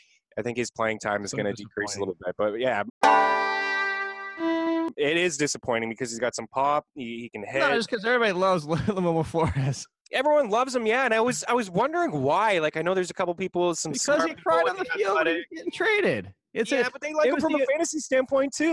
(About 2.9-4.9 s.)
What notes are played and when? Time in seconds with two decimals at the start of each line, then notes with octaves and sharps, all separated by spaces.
3.03 A3 D4 G4 G5 B5
4.39 E4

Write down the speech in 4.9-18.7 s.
it is disappointing because he's got some pop. He, he can hit. No, just because everybody loves Wilmer Flores everyone loves him. Yeah, and I was I was wondering why. Like I know there's a couple people some because he cried on the field and getting traded. It's yeah, a, but they like him from the, a fantasy standpoint too.